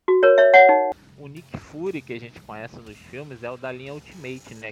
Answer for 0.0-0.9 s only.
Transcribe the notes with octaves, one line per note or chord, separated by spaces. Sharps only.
F#4
A#4 C#5
C#5 E5
C#5 F#5
D#4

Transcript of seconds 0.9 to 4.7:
o Nick Fury que a gente conhece nos filmes é o da linha Ultimate, né?